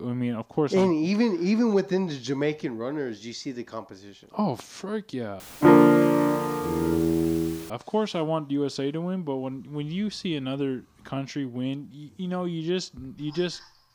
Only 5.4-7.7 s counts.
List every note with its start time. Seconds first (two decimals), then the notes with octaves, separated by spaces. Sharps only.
5.62 D3 F3 A#3 D4
6.63 E2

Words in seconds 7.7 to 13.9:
Of course I want USA to win, but when when you see another country win, you, you know you just you just